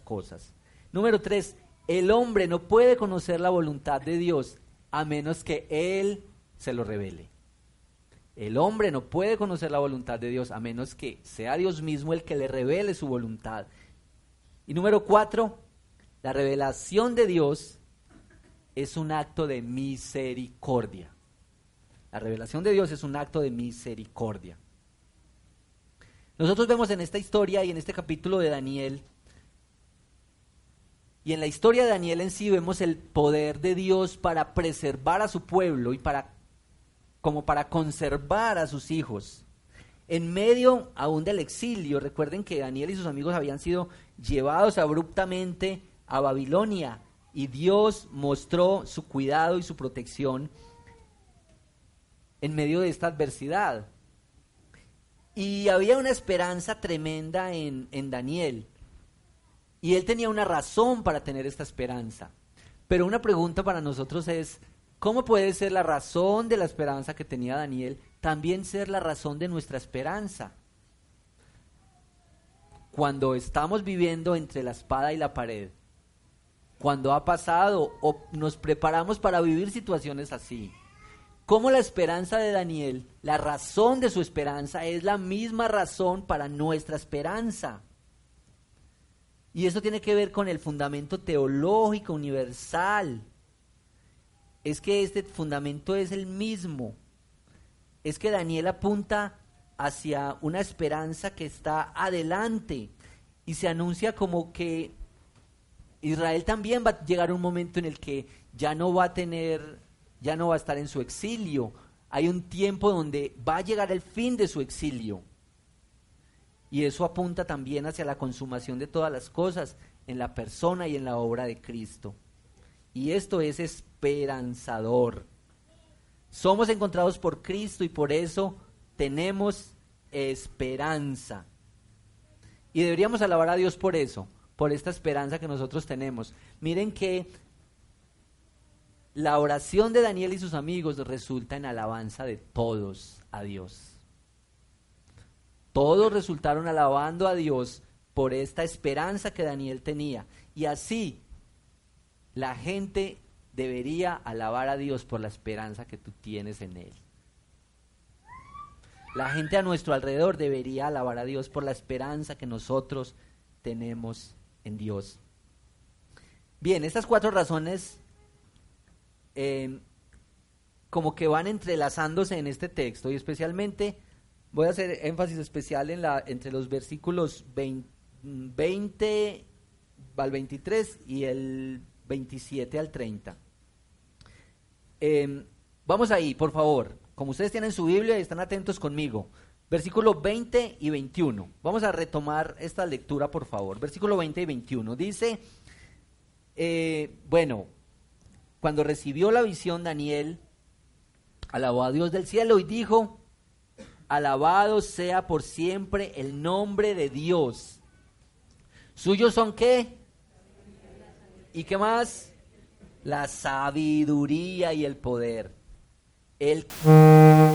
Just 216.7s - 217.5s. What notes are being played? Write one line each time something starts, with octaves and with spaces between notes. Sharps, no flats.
D#3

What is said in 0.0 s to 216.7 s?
cosas. Número tres, el hombre no puede conocer la voluntad de Dios a menos que Él se lo revele. El hombre no puede conocer la voluntad de Dios a menos que sea Dios mismo el que le revele su voluntad. Y número cuatro, la revelación de Dios es un acto de misericordia. La revelación de Dios es un acto de misericordia. Nosotros vemos en esta historia y en este capítulo de Daniel, y en la historia de Daniel en sí vemos el poder de Dios para preservar a su pueblo y para como para conservar a sus hijos. En medio aún del exilio, recuerden que Daniel y sus amigos habían sido llevados abruptamente a Babilonia y Dios mostró su cuidado y su protección en medio de esta adversidad. Y había una esperanza tremenda en, en Daniel. Y él tenía una razón para tener esta esperanza. Pero una pregunta para nosotros es, ¿cómo puede ser la razón de la esperanza que tenía Daniel también ser la razón de nuestra esperanza? Cuando estamos viviendo entre la espada y la pared, cuando ha pasado o nos preparamos para vivir situaciones así, como la esperanza de Daniel, la razón de su esperanza es la misma razón para nuestra esperanza. Y eso tiene que ver con el fundamento teológico universal. Es que este fundamento es el mismo. Es que Daniel apunta hacia una esperanza que está adelante y se anuncia como que Israel también va a llegar un momento en el que ya no va a tener ya no va a estar en su exilio. Hay un tiempo donde va a llegar el fin de su exilio. Y eso apunta también hacia la consumación de todas las cosas en la persona y en la obra de Cristo. Y esto es esperanzador. Somos encontrados por Cristo y por eso tenemos esperanza. Y deberíamos alabar a Dios por eso, por esta esperanza que nosotros tenemos. Miren que la oración de Daniel y sus amigos resulta en alabanza de todos a Dios. Todos resultaron alabando a Dios por esta esperanza que Daniel tenía. Y así la gente debería alabar a Dios por la esperanza que tú tienes en Él. La gente a nuestro alrededor debería alabar a Dios por la esperanza que nosotros tenemos en Dios. Bien, estas cuatro razones Em, como que van entrelazándose en este texto y especialmente voy a hacer énfasis especial en la, entre los versículos 20, al 23 y el 27 al 30. Em, vamos ahí, por favor. Como ustedes tienen su Biblia y están atentos conmigo. Versículo 20 y 21. Vamos a retomar esta lectura, por favor. Versículo 20 y 21. Dice, eh, bueno, cuando recibió la visión, Daniel alabó a Dios del cielo y dijo, alabado sea por siempre el nombre de Dios. ¿Suyos son qué? ¿Y qué más? La sabiduría y el poder. Él